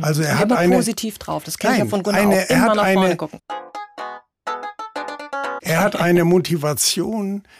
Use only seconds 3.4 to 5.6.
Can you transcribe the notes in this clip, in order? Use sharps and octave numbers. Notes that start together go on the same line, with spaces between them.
D3 F3 B3 G#4
G#4
B2 G#3 B3 F#4
B2 G#3 B3 A4
G#4
A4
B2 G#3 B3 D4
D4
D4
C#4
B2 G#3 B3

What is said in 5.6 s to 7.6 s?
Er hat eine Motivation,